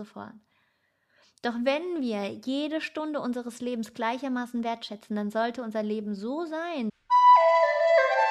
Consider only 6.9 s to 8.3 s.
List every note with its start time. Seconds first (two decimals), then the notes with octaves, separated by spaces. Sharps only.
7.10 B5
7.36 E5
7.63 D5
7.76 D5
7.80 E5
7.97 C5
8.09 G5
8.16 A5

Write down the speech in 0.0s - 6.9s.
so fort. Doch wenn wir jede Stunde unseres Lebens gleichermaßen wertschätzen, dann sollte unser Leben so sein,